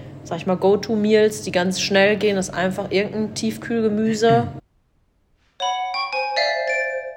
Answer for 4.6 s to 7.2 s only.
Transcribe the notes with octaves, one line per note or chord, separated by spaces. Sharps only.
C#5 F#5 B5
G5 C#6
C5 G#5
D5 E5 F5
A6 D7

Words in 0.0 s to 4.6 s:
sag ich mal, Go-To-Meals, die ganz schnell gehen, ist einfach irgendein Tiefkühlgemüse.